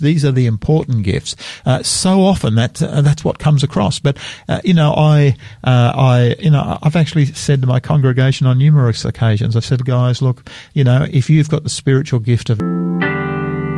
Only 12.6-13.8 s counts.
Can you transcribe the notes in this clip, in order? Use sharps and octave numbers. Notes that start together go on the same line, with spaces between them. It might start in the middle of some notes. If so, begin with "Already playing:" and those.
Already playing: F3 C4 E4 A4
E2 D3 G3 D4 G4